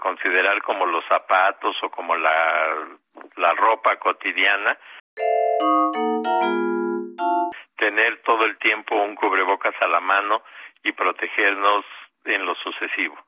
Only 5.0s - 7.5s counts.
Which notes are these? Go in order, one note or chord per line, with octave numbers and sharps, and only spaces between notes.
A4 C5 D5 E5 F5
D#4 C5 F5 C#6 D#6
A#3 D#4 A4 F#5
F4 A#4 E5 F#5 A#5
G#3 B3 F4 G#4
C#4 E4 F4 F5 A5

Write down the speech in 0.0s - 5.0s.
considerar como los zapatos o como la, la ropa cotidiana,